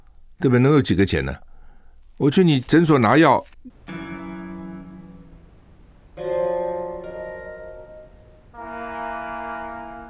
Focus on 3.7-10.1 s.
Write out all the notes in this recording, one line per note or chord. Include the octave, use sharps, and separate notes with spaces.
F#2 E3
F3 F#3 C5 D5
A#4 D#5
E3 A#3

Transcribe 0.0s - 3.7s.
对不对？能有几个钱呢？我去你诊所拿药，